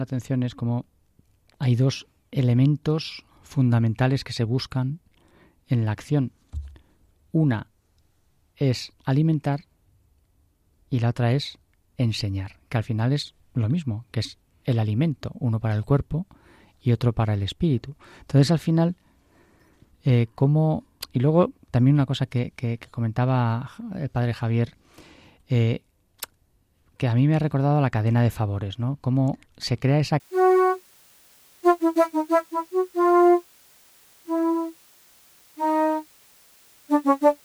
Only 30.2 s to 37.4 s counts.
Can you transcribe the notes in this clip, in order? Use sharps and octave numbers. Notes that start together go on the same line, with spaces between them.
F#4
F4
E4
E4
D#4
E4
E4
F#4
F4
E4
D#4
D4
C#4
D4